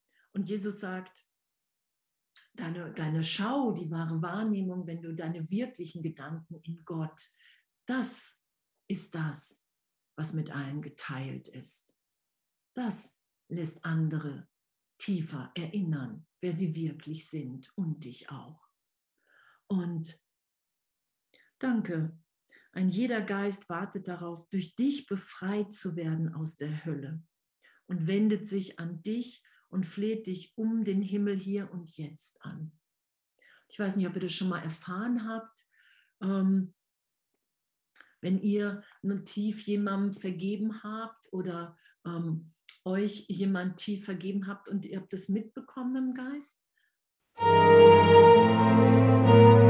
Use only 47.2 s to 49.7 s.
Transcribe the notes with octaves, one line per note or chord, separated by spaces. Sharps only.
G2 E3 G#3 A#4
A2 F3 A3 C4
A2 F#3 B3 A#4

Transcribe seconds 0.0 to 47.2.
Und Jesus sagt, deine, deine Schau, die wahre Wahrnehmung, wenn du deine wirklichen Gedanken in Gott, das ist das, was mit allen geteilt ist. Das lässt andere tiefer erinnern, wer sie wirklich sind und dich auch. Und danke, ein jeder Geist wartet darauf, durch dich befreit zu werden aus der Hölle und wendet sich an dich und fleht dich um den Himmel hier und jetzt an. Ich weiß nicht, ob ihr das schon mal erfahren habt. Ähm, wenn ihr nun tief jemandem vergeben habt oder ähm, euch jemand tief vergeben habt und ihr habt das mitbekommen im Geist,